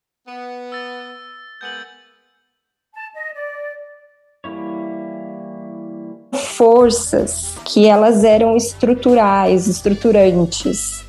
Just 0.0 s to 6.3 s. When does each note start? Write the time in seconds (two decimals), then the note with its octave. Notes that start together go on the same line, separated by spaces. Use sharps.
0.27 B3
0.72 E6 A6
1.61 G#3 A#3 B3 G6 F#7
2.93 A5
3.14 D#5
3.34 D5
4.44 E3 G3 A#3 E4 C#5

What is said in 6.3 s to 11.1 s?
forças que elas eram estruturais, estruturantes.